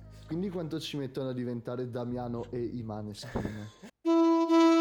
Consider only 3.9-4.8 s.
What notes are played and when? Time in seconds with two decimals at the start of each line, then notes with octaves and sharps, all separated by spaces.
4.05 E4
4.48 E4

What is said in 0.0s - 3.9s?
Quindi quanto ci mettono a diventare Damiano e i Maneskin?